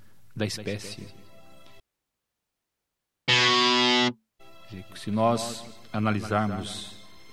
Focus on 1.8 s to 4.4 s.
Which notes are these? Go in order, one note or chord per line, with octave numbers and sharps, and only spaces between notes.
B2